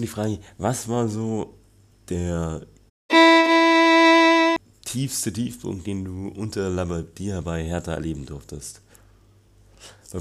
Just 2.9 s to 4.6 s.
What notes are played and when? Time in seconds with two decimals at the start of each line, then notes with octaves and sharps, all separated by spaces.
3.12 E4
3.48 E4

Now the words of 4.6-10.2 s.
tiefste Tiefpunkt, den du unter Labbadia bei Hertha erleben durftest? Beim